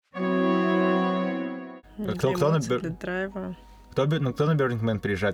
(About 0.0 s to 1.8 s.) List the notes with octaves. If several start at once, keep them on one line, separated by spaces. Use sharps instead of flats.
F#3 B3 C4 E4 C#5